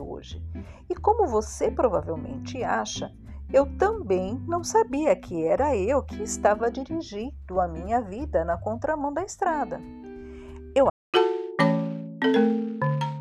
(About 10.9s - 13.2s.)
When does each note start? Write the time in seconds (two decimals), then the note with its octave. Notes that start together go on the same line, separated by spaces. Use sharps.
11.14 F4 F#4 A4 F#5 A5
11.59 E3 A3 C#4 C#5 A5 D6
12.22 C4 A4
12.34 A3 A#4
12.82 D3
13.01 A#5